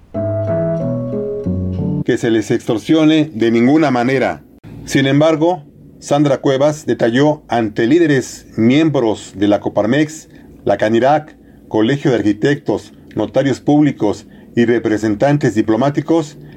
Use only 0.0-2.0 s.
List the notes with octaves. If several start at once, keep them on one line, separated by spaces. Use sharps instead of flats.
G#2 E5
E3 G#3 E5
B2 C#5
G#3
F#2
D3 F#3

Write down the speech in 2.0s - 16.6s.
que se les extorsione de ninguna manera. Sin embargo, Sandra Cuevas detalló ante líderes miembros de la Coparmex, la Canirac, Colegio de Arquitectos, notarios públicos y representantes diplomáticos